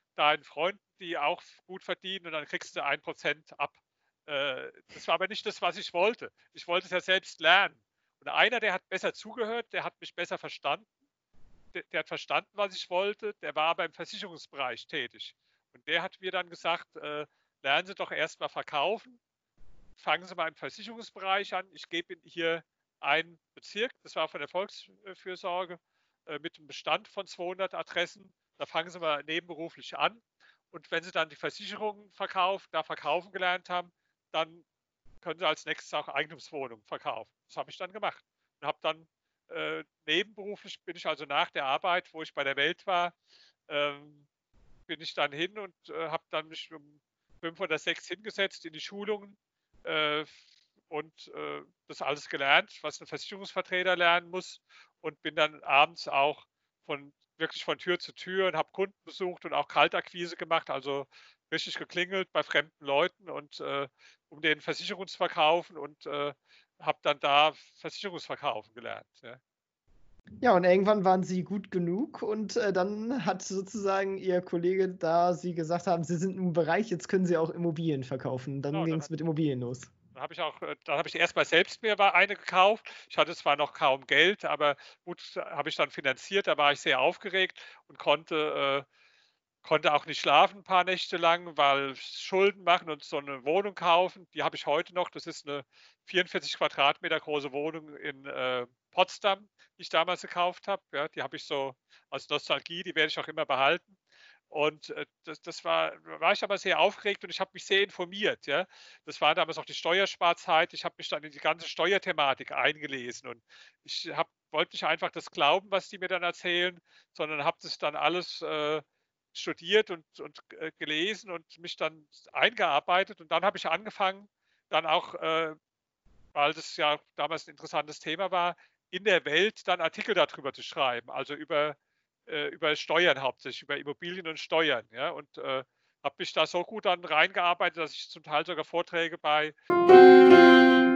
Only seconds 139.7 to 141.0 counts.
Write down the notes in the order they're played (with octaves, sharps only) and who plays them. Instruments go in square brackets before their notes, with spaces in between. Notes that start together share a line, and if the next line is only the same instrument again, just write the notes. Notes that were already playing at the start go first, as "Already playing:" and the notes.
Already playing: [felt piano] F4
[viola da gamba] C4 [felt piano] F#4
[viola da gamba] C4 [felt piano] F4